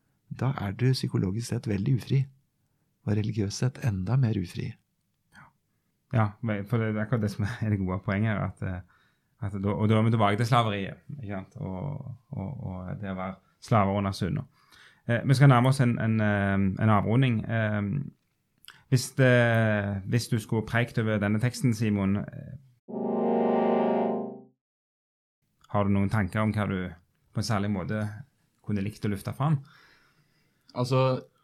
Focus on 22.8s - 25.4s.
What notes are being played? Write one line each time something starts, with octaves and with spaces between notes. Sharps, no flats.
C3 F#3 G#3 A#3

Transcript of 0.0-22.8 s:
da er du psykologisk sett veldig ufri. Og religiøst sett enda mer ufri. Ja, for det er akkurat det som er det gode poenget. At, eh, at og da er vi tilbake til slaveriet. ikke sant? Og, og, og det å være slaver under sunna. Eh, vi skal nærme oss en, en, eh, en avrunding. Eh, Hvis, det, hvis du skulle preikt over denne teksten, Simon, eh,